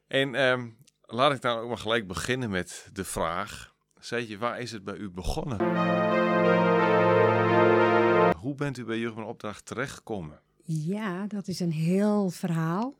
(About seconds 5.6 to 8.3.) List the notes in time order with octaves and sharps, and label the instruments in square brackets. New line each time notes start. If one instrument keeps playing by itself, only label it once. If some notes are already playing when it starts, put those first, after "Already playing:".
Already playing: [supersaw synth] A2 F3
D#5
C5
A#4
A4
F4
A#4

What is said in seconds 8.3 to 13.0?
Hoe bent u bij met Opdracht terechtgekomen? Ja, dat is een heel verhaal.